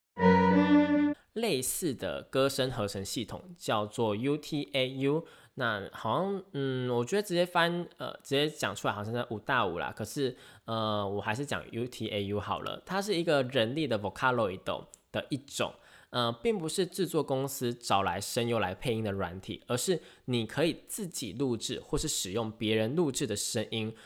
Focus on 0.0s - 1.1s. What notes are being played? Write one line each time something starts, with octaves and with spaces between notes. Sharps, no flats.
F#2 A#4 B4
D4